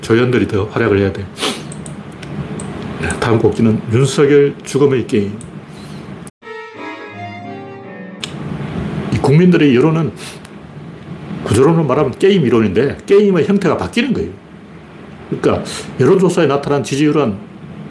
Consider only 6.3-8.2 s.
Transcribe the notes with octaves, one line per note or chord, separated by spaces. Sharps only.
A4 A#4
C#4 D#4 E4 F#4 G#4 A#4
G#2 G3 D#4 F4 F5
G#2 B2 D#3 C#4 G4
D3 E3 F#3 G#3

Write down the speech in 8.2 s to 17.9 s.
이 국민들의 여론은 구조론으로 말하면 게임 이론인데 게임의 형태가 바뀌는 거예요. 그러니까 여론조사에 나타난 지지율은